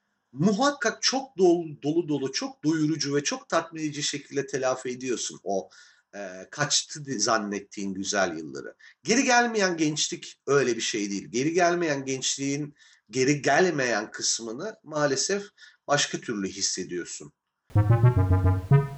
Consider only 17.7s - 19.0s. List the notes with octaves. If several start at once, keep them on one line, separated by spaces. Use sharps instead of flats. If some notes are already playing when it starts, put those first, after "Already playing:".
G#2
A#2
B2
F#2
F#2
F#2
C#3